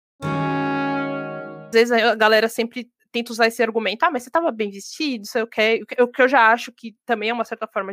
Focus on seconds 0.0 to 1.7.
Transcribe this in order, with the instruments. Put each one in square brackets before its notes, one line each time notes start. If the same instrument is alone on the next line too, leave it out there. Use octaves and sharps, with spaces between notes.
[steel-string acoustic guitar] D#3 G#3 F#4 [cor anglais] C#4